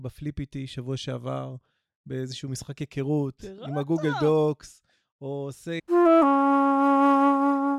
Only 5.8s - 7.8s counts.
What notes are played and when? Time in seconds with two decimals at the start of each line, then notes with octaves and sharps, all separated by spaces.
5.89 F4
6.06 E4
6.22 C#4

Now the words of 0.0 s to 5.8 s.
ב Flippity שבוע שעבר, באיזשהו משחק היכרות, עם ה Google Docs, או עושה